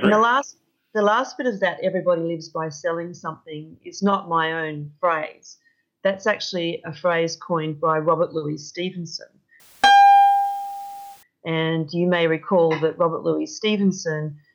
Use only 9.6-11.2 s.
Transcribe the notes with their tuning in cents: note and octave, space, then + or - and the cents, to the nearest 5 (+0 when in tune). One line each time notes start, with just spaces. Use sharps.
G5 +35